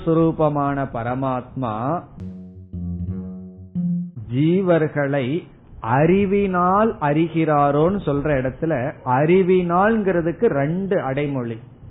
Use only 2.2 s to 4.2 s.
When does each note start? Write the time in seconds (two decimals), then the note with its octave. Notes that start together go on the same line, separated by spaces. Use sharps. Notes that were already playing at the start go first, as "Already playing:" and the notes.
Already playing: F#2
2.73 F2
2.99 F2
3.07 F#2
3.75 F3